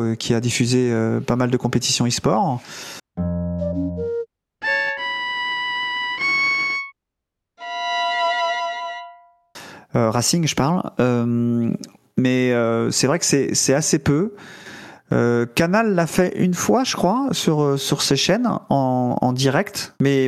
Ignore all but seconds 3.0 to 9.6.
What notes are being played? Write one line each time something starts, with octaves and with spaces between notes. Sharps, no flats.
F2
D5
C#4
A#4
C#5 A5
B5
C#6
F5 B5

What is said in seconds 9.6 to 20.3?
euh, racing, je parle. Euh, mais c'est vrai que c'est c'est assez peu. Canal l'a fait une fois, je crois, sur sur ses chaînes en, en direct, mais